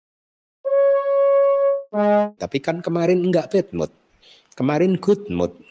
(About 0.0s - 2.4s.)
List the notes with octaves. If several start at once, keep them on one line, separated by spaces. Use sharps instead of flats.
C#5
G#3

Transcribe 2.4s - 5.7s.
Tapi kan kemarin enggak bad mood. Kemarin good mood,